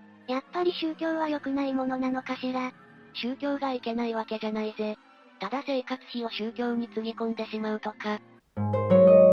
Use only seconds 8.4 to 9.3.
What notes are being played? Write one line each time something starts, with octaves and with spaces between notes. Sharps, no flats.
G#2
C5
F#3 C#5
D#5